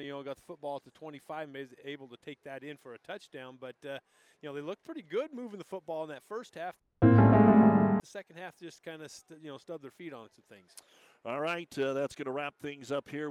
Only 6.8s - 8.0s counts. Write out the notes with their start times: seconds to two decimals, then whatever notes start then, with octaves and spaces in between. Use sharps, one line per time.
7.02 A2 A#3 C4
7.18 G3 A3 C#4
7.32 G#3 A3
7.48 G3 A3
7.63 D#3